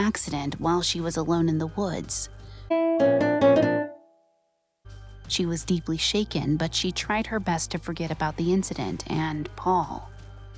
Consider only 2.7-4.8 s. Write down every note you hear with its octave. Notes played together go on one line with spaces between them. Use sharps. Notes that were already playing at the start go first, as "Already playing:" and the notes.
Already playing: E4
A#2 F3 C#4
D4
A#2 F3 C#4
D#4
D4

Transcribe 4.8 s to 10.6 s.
She was deeply shaken, but she tried her best to forget about the incident and Paul.